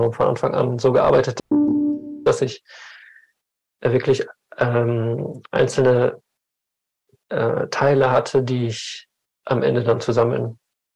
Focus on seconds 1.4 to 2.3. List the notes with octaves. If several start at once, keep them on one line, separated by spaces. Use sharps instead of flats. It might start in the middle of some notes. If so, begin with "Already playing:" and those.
D4
D4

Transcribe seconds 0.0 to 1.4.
Home von Anfang an so gearbeitet,